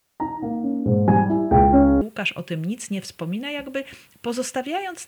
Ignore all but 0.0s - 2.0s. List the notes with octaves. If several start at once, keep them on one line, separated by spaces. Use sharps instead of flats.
D#4 A#5
A#3
C#4
G#2
G3 G#5
E4
C#2 G5
C#4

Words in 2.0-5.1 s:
Łukasz o tym nic nie wspomina, jakby pozostawiając